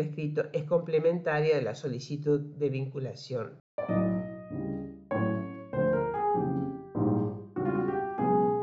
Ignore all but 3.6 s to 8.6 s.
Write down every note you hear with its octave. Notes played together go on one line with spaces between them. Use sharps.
D5
B1 A2 F#3 A3 D#5
D2 C#3 E3 G3
A1 A2 F#3 A3 C#5
D2 D3 F3 A3 C5
A#4
G#4
F#1 F2 C#3 E3 G4
A#1 G#2 E3 G3
E1 E2 C#3 E3 G3 F#4
F4
F#4
G4
C#2 B2 F#3 G#4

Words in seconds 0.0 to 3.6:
escrito es complementaria de la solicitud de vinculación